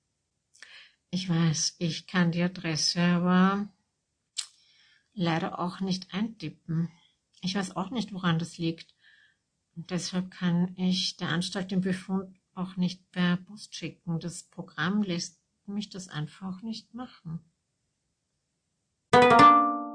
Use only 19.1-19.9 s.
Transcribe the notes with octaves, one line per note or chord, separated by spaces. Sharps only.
B3
B4
A#3
D4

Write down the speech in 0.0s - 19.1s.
Ich weiß, ich kann die Adresse, aber leider auch nicht eintippen. Ich weiß auch nicht, woran das liegt. Und deshalb kann ich der Anstalt den Befund auch nicht per Post schicken. Das Programm lässt mich das einfach nicht machen.